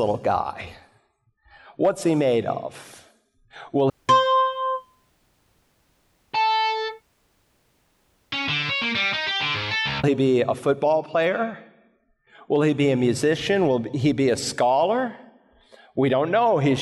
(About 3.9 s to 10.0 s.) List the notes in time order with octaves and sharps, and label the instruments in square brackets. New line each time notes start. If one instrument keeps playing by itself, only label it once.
[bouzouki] C5
[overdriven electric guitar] A4
[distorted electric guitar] C#4
D3
C#5
A#3
G3
D#4
G4
D3
G#2
A4
C#2